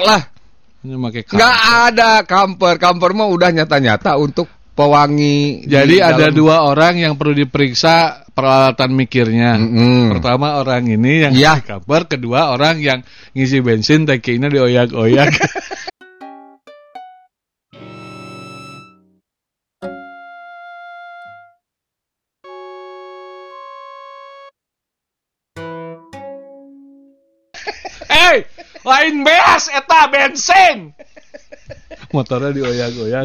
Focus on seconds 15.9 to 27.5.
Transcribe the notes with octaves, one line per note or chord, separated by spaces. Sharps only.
F#4
C#4 G4 D#5 G#5
D5
F#5
C#2 F#2 A#2 C#4 D#4 G4 E6
F#3 C#4 F5
F#4 C#5 G#5
C6
E3
C#4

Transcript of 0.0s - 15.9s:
lah. Nggak ada kamper. Kamper mah udah nyata-nyata untuk pewangi. Jadi di ada dalam- dua orang yang perlu diperiksa peralatan mikirnya. Mm-mm. Pertama orang ini yang ngisi kabar, kedua orang yang ngisi bensin tangkinya dioyak-oyak.